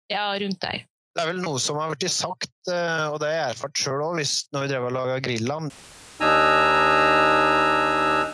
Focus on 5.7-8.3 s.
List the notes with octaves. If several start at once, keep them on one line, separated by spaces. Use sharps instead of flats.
D#2 D4 D#4 G#5 A#5 E6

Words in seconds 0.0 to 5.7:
Ja, rundt der. Det er vel noe som har blitt sagt, eh, og det har jeg erfart sjøl òg, når vi drev og laga grillam.